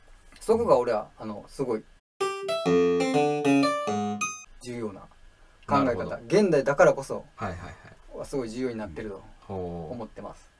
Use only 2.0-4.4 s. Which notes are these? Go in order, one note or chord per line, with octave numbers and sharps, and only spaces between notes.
G4
E5
F2
C4
D3
C#3
D5
G#2
D#6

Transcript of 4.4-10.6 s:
重要な考え方。現代だからこそはいはいはい。はすごい重要になってるとほ思ってます。